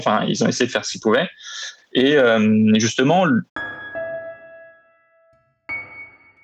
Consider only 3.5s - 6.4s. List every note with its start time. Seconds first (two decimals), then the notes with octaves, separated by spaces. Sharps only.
3.56 G#6
3.95 E5
5.69 C#7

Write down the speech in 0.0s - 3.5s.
Enfin, ils ont essayé de faire ce qu'ils pouvaient. Et euh, justement,